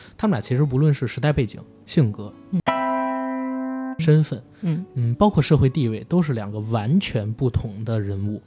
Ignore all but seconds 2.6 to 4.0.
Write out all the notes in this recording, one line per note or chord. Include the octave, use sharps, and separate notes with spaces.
C4 E5 G5 B5 E6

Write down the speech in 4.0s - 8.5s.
身份，嗯。嗯，包括社会地位，都是两个完全不同的人物。